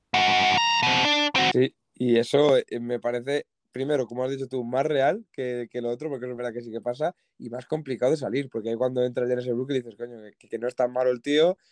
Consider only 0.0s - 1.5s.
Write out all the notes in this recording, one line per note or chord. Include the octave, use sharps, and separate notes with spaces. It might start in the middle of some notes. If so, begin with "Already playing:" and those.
G#2 F#4
F2 A#5
B2 C4
D4
C4 F#4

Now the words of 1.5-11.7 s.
Sí, y eso eh, me parece, primero, como has dicho tú, más real que, que lo otro, porque es verdad que sí que pasa, y más complicado de salir, porque ahí cuando entras en ese bloque dices, coño, que, no es tan malo el tío